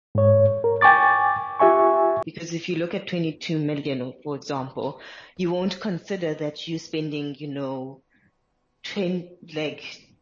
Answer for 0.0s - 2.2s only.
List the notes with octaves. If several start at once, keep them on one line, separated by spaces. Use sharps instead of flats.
G#2 C#5
A#4
G5 G#5 C#6 D6 A6
F4 G4 E5 G#5 C#6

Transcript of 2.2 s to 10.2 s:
Because if you look at 22 million, for example, you won't consider that you're spending, you know, 20, like